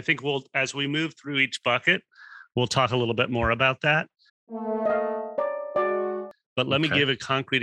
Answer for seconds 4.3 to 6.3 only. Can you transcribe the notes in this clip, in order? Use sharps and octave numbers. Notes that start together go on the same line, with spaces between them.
A3 A#3
D#5 F5
C#5 D5 A#5
G#3 F#4 D5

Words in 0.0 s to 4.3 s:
think we'll, as we move through each bucket, we'll talk a little bit more about that.